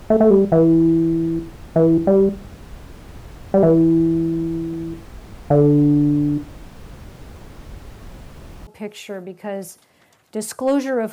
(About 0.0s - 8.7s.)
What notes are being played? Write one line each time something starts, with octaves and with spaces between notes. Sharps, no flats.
A3
A3
G3
E3
E3
G3
G3
E3
D3